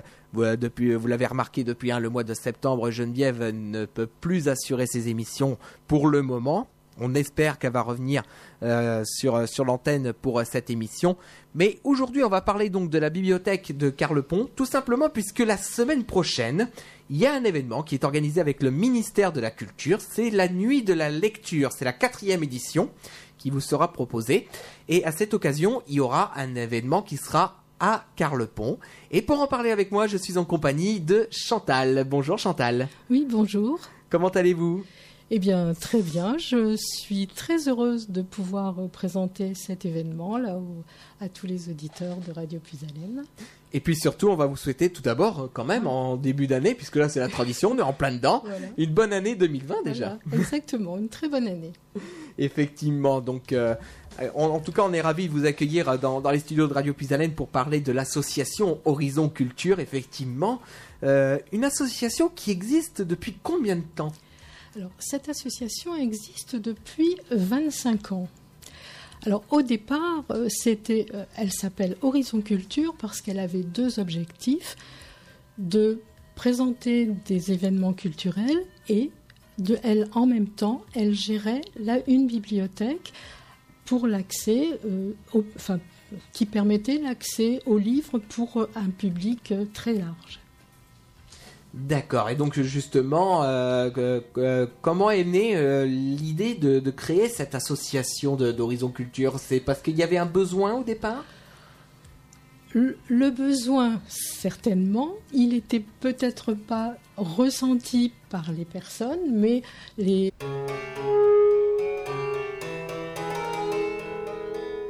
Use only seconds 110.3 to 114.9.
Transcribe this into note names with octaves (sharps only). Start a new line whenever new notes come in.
C#3
A3 G4
C#3 G#4
A3
F#3
F#3
G#4
C#3 G4
A3
E3
E3
E3 G#4
A4
A#4
G#3
G#4
G#3 A4
E3
G#3
B3